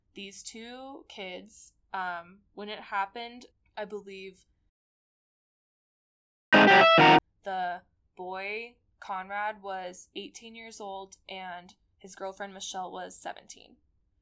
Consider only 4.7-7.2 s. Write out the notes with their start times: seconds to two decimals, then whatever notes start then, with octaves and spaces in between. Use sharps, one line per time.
6.54 G#3 A3 C4 D#4
6.67 F#3 G4
6.81 E5
6.98 F2 D#3 F4 A#4 F#5 A#5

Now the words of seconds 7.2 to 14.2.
the boy, Conrad, was 18 years old and his girlfriend, Michelle, was 17.